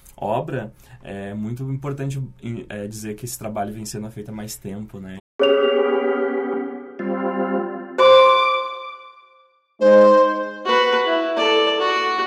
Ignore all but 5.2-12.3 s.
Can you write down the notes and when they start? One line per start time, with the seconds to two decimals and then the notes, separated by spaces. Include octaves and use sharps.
5.40 B3 C#4 G4 G#4 C#5 F7
6.99 G3 C4 F4
7.98 C5 C6 D6
9.81 G#3 D#4 C5
10.65 F#4 B4
11.06 E4
11.36 A4 D5
11.80 F#4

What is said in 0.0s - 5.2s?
obra, é muito importante é, dizer que esse trabalho vem sendo feito há mais tempo, né?